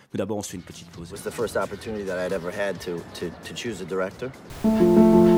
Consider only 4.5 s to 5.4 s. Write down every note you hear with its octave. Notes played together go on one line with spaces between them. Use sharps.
A3
F3
A3
F3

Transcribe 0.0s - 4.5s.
Mais d'abord on se fait une petite pause. It was the first opportunity that I'd ever had to, to, to choose a director.